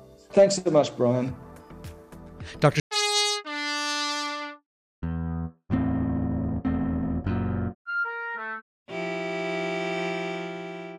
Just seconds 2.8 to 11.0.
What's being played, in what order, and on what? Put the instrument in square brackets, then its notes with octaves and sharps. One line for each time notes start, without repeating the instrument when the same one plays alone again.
[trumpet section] G#4
D4
[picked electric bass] E2
D1 E2 A2 C4
D#1 E2 A3 C4
F#1 F#2 A#2
[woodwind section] F6
A#4
A3
[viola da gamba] F3 E4 G4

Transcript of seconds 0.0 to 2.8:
Thanks so much, Brian. Dr.